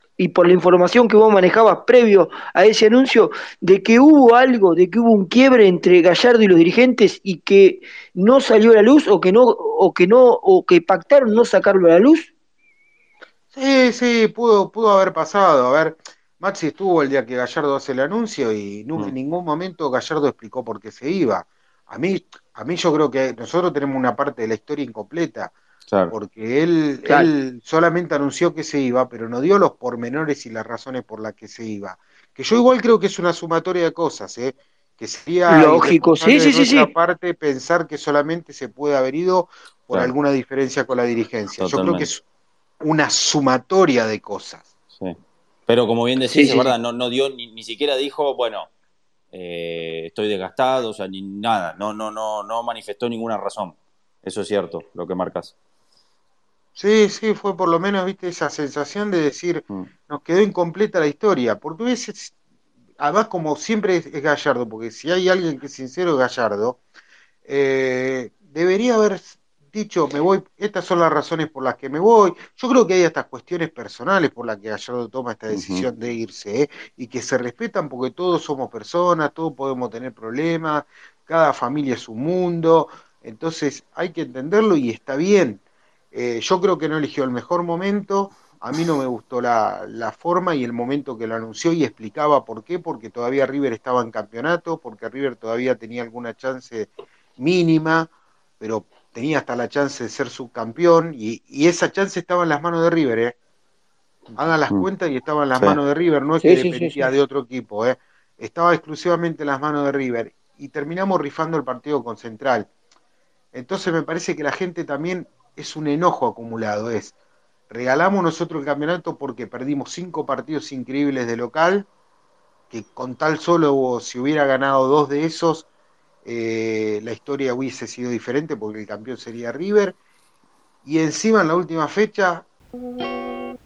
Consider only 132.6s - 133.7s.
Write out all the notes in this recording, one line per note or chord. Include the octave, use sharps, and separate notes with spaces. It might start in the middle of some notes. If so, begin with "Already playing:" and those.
B3
F4 G4 C#5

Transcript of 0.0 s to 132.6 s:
y por la información que vos manejabas previo a ese anuncio, de que hubo algo, de que hubo un quiebre entre Gallardo y los dirigentes y que no salió a la luz o que no, o que no, o que pactaron no sacarlo a la luz? Sí, sí, pudo, pudo haber pasado. A ver, Maxi estuvo el día que Gallardo hace el anuncio y nunca, en mm. ningún momento Gallardo explicó por qué se iba. A mí, a mí yo creo que nosotros tenemos una parte de la historia incompleta, porque él, él solamente anunció que se iba, pero no dio los pormenores y las razones por las que se iba. Que yo igual creo que es una sumatoria de cosas, ¿eh? que sería lógico, sí, sí, sí, sí. parte pensar que solamente se puede haber ido por alguna diferencia con la dirigencia. Yo creo que es una sumatoria de cosas. Sí. Pero como bien decís, verdad, no, no dio, ni, siquiera dijo, bueno, eh, estoy desgastado, o sea, ni nada, no, no, no, no manifestó ninguna razón. Eso es cierto, lo que marcas. Sí, sí, fue por lo menos, viste, esa sensación de decir, mm. nos quedó incompleta la historia, porque ves, además como siempre es, Gallardo, porque si hay alguien que es sincero es Gallardo, eh, debería haber dicho, me voy, estas son las razones por las que me voy. Yo creo que hay estas cuestiones personales por las que Gallardo toma esta decisión de irse, ¿eh? y que se respetan porque todos somos personas, todos podemos tener problemas, cada familia es un mundo, entonces hay que entenderlo y está bien. Eh, yo creo que no eligió el mejor momento, a mí no me gustó la, la, forma y el momento que lo anunció y explicaba por qué, porque todavía River estaba en campeonato, porque River todavía tenía alguna chance mínima, pero tenía hasta la chance de ser subcampeón y, esa chance estaba en las manos de River, ¿eh? Hagan las mm. cuentas y estaba en las manos de River, no es que dependía de otro equipo, ¿eh? Estaba exclusivamente en las manos de River y terminamos rifando el partido con Central. Entonces me parece que la gente también es un enojo acumulado, es regalamos nosotros el campeonato porque perdimos cinco partidos increíbles de local, que con tal solo si hubiera ganado dos de esos, eh, la historia hubiese sido diferente porque el campeón sería River. Y encima en la última fecha,